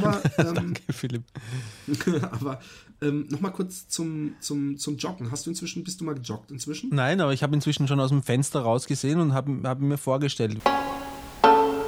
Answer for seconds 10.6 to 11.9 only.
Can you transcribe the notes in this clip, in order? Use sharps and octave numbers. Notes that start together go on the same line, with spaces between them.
C#4
C#3 A4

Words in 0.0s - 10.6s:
Aber, ähm, Danke, Philipp. aber ähm, nochmal kurz zum, zum, zum Joggen. Hast du inzwischen, bist du mal gejoggt inzwischen? Nein, aber ich habe inzwischen schon aus dem Fenster rausgesehen und habe hab mir vorgestellt,